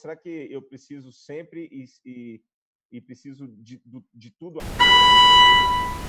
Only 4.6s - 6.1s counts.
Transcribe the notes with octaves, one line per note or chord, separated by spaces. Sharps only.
B5